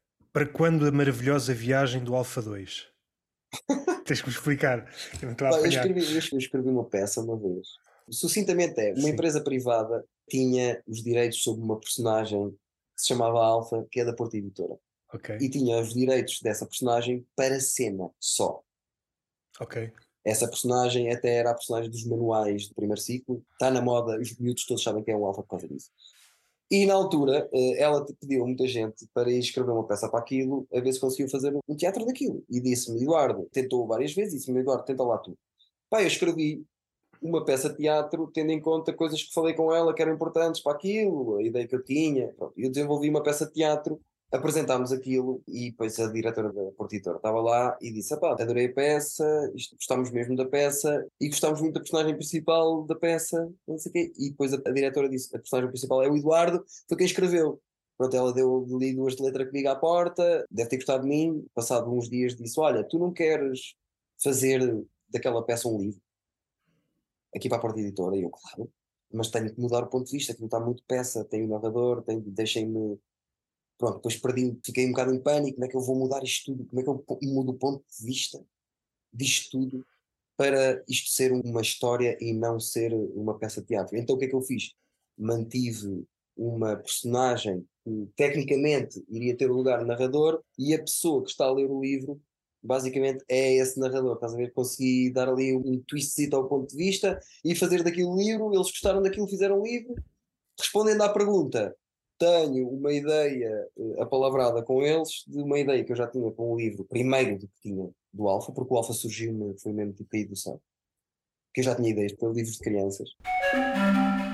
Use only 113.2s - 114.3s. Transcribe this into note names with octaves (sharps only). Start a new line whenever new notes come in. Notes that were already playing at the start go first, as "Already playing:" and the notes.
F#5
C#5
C4
G3
C4
G3